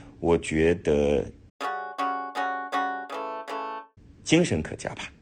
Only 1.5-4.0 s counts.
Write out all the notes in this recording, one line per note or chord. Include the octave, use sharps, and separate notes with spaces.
C#3 G3 C#4 F#4
C#3 G3 C#4 F#4
C#3 G3 C#4 F#4
C#3 G3 C#4 F#4
C#3 E3 A3
C#3 E3 A3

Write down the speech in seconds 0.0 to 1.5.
我觉得